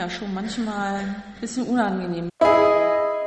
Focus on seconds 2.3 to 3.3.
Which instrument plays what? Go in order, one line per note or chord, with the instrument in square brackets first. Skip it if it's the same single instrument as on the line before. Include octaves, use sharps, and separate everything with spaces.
[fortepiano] E4 G#4 [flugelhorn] D#5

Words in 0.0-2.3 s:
ja schon manchmal ein bisschen unangenehm